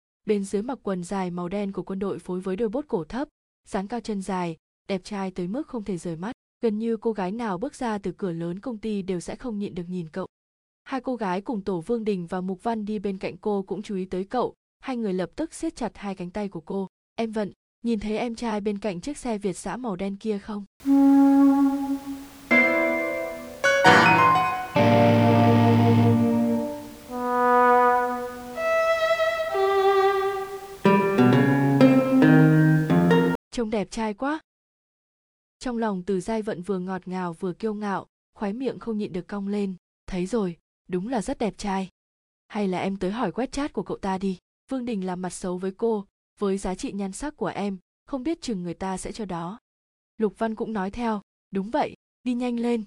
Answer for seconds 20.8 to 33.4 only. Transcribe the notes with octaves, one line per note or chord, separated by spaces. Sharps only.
C#4
B3 E4 C5 D5 C7
C#5 F#6
G2 A#2 E3 F#5 A#5
D#7
C6
F#5
A2 G3 A#3 D4
B3
E5
G4
G3
B2
C#3
C4
D#3
F2
A#4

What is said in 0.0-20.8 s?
Bên dưới mặc quần dài màu đen của quân đội phối với đôi bốt cổ thấp, dáng cao chân dài, đẹp trai tới mức không thể rời mắt gần như cô gái nào bước ra từ cửa lớn công ty đều sẽ không nhịn được nhìn cậu. Hai cô gái cùng tổ vương đình và mục văn đi bên cạnh cô cũng chú ý tới cậu, hai người lập tức siết chặt hai cánh tay của cô. Em vận, nhìn thấy em trai bên cạnh chiếc xe việt giã màu đen kia không?